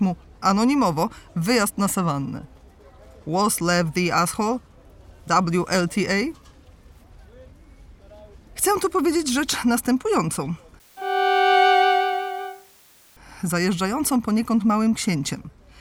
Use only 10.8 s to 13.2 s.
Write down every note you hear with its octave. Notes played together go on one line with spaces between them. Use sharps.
G4 F#5